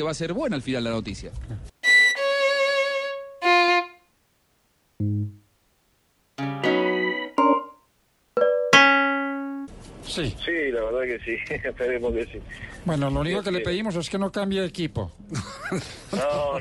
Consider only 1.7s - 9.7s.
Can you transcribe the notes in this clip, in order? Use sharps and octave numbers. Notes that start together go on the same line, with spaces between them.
B6
C#5
F4
G#2
C#3 G3
F#3 B3 C#4 D#4 B5
C#4 D4 A#4 C6
B4 D5
C#4 B6 G7